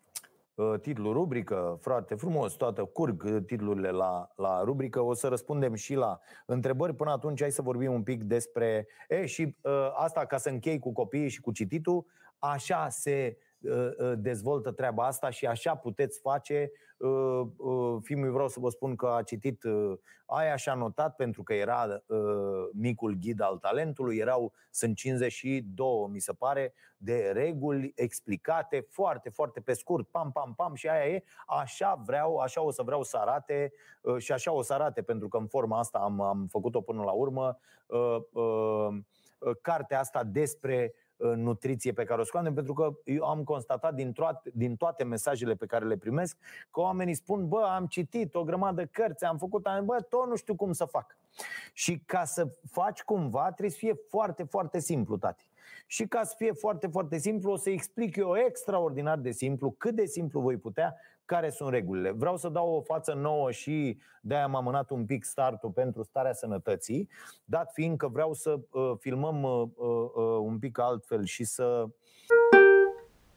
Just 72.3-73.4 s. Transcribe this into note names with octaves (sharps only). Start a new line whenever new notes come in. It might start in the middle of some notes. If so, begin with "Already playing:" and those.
Already playing: A#4
G4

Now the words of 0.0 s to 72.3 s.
Uh, titlu rubrică, frate, frumos, toată curg uh, titlurile la, la rubrică. O să răspundem și la întrebări. Până atunci, hai să vorbim un pic despre. E, și uh, asta, ca să închei cu copiii și cu cititul, așa se Uh, uh, dezvoltă treaba asta și așa puteți face. Uh, Filmul vreau să vă spun că a citit aia și a notat pentru că era micul ghid al talentului, erau, sunt 52, mi se pare, de reguli explicate foarte, foarte pe scurt, pam, pam, pam și aia e, așa vreau, așa o să vreau să arate și așa o să arate pentru că în forma asta am, am făcut-o până la urmă cartea asta despre nutriție pe care o scoatem, pentru că eu am constatat din toate, din toate mesajele pe care le primesc că oamenii spun, bă, am citit o grămadă cărți, am făcut, bă, tot nu știu cum să fac. Și ca să faci cumva, trebuie să fie foarte, foarte simplu, tati. Și ca să fie foarte, foarte simplu, o să explic eu extraordinar de simplu, cât de simplu voi putea, care sunt regulile. Vreau să dau o față nouă și de-aia m-am amânat un pic startul pentru starea sănătății, dat fiind că vreau să uh, filmăm uh, uh, uh un pic altfel și să,